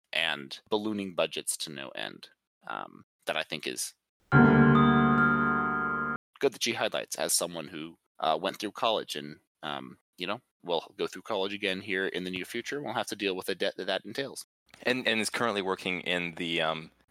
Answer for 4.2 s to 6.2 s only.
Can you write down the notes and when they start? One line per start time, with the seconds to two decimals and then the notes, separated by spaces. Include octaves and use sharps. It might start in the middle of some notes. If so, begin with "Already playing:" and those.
4.32 D2 D3 G3 A#3 F6
4.75 D#6
5.18 F6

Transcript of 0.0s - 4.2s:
and ballooning budgets to no end. Um, that I think is